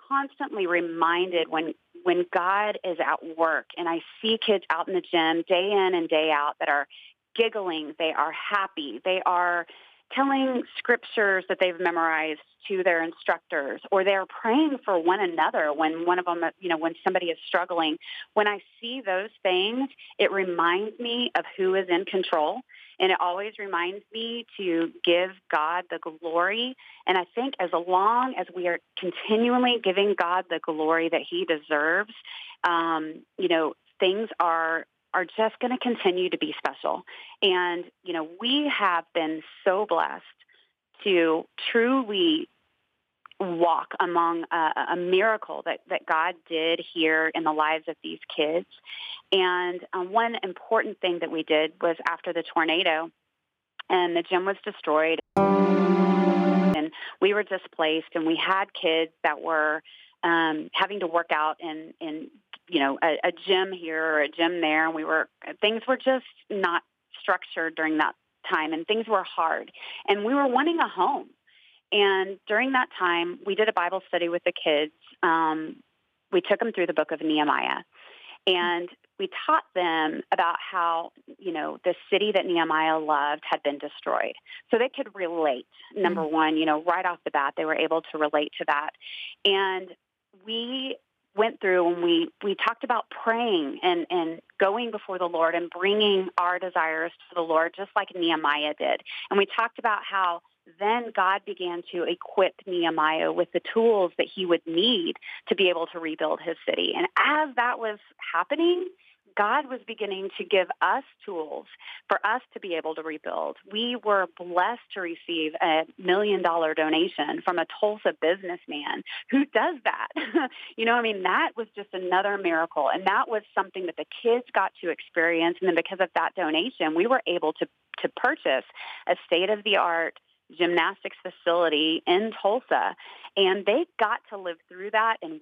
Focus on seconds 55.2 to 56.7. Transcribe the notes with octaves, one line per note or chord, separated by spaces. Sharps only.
F#3 G3 D4 F4